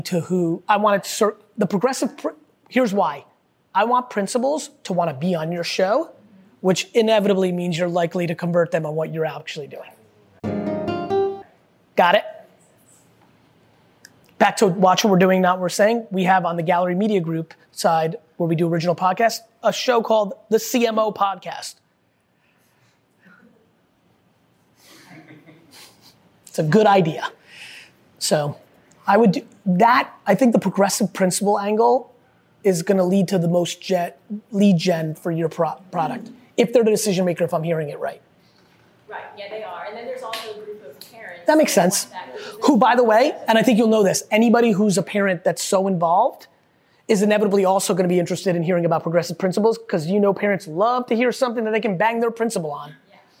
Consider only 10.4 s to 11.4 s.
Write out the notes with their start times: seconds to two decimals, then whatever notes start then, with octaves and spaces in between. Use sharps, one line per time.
10.44 G2 D3 F3 G#3 A#3
10.66 D#4
10.88 F4
11.10 G4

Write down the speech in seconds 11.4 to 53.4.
Got it? Back to watch what we're doing, not what we're saying. We have on the Gallery Media Group side, where we do original podcasts, a show called the CMO Podcast. It's a good idea. So I would do that. I think the progressive principal angle is going to lead to the most jet, lead gen for your pro- product. If they're the decision maker, if I'm hearing it right. Right, yeah, they are. And then there's also a group of parents. That makes sense. Who, by the way, and I think you'll know this, anybody who's a parent that's so involved is inevitably also going to be interested in hearing about progressive principles because you know parents love to hear something that they can bang their principal on.